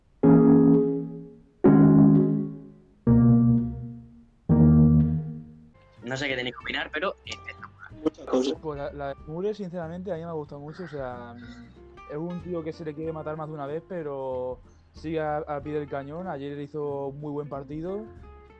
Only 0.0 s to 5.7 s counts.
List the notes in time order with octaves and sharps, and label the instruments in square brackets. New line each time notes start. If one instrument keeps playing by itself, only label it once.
[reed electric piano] E3 A#3 C#4 G#4
D#3 G#3 C#4 F#4
C#2 B2 A#3
E2 D#3 A#3